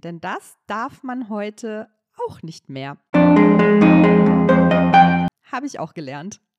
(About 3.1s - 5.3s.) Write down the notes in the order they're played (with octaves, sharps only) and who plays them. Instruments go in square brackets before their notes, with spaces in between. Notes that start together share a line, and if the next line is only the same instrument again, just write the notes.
[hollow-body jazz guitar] F2 D4
G#3
G#3
F2 D#4
G#3
F2
F2 C5
F2 D#5
F2 G5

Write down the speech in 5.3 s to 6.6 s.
Habe ich auch gelernt.